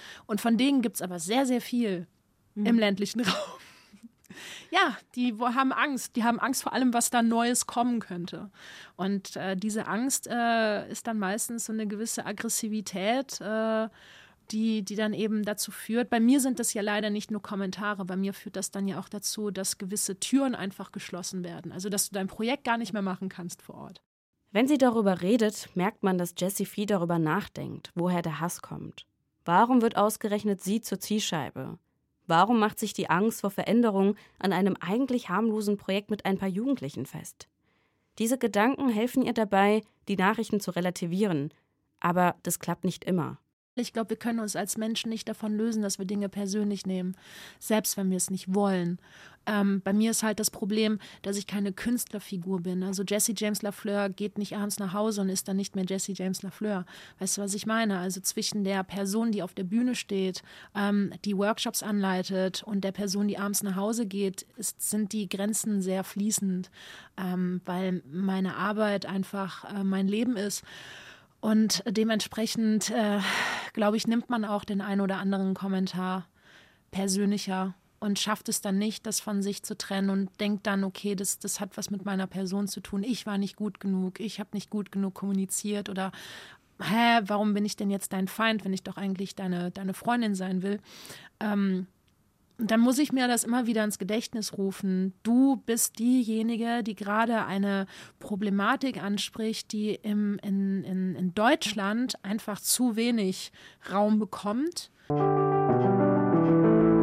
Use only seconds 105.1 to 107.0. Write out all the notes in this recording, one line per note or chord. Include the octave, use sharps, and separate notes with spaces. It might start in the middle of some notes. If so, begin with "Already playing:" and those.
Already playing: D3
G4
G4
G4
B2
G3
D4
D4
E3
E3
A3
E4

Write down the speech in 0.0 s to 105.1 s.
Und von denen gibt es aber sehr, sehr viel mhm. im ländlichen Raum ja, die haben Angst. Die haben Angst vor allem, was da Neues kommen könnte. Und äh, diese Angst äh, ist dann meistens so eine gewisse Aggressivität, äh, die, die dann eben dazu führt. Bei mir sind das ja leider nicht nur Kommentare. Bei mir führt das dann ja auch dazu, dass gewisse Türen einfach geschlossen werden. Also, dass du dein Projekt gar nicht mehr machen kannst vor Ort. Wenn sie darüber redet, merkt man, dass Jessie viel darüber nachdenkt, woher der Hass kommt. Warum wird ausgerechnet sie zur Zielscheibe? Warum macht sich die Angst vor Veränderung an einem eigentlich harmlosen Projekt mit ein paar Jugendlichen fest? Diese Gedanken helfen ihr dabei, die Nachrichten zu relativieren, aber das klappt nicht immer. Ich glaube, wir können uns als Menschen nicht davon lösen, dass wir Dinge persönlich nehmen, selbst wenn wir es nicht wollen. Ähm, bei mir ist halt das Problem, dass ich keine Künstlerfigur bin. Also Jesse James Lafleur geht nicht abends nach Hause und ist dann nicht mehr Jesse James Lafleur. Weißt du, was ich meine? Also zwischen der Person, die auf der Bühne steht, ähm, die Workshops anleitet und der Person, die abends nach Hause geht, ist, sind die Grenzen sehr fließend, ähm, weil meine Arbeit einfach äh, mein Leben ist. Und dementsprechend, äh, glaube ich, nimmt man auch den einen oder anderen Kommentar persönlicher und schafft es dann nicht, das von sich zu trennen und denkt dann, okay, das, das hat was mit meiner Person zu tun. Ich war nicht gut genug, ich habe nicht gut genug kommuniziert oder hä, warum bin ich denn jetzt dein Feind, wenn ich doch eigentlich deine, deine Freundin sein will? Ähm, und dann muss ich mir das immer wieder ins Gedächtnis rufen. Du bist diejenige, die gerade eine Problematik anspricht, die im, in, in, in Deutschland einfach zu wenig Raum bekommt.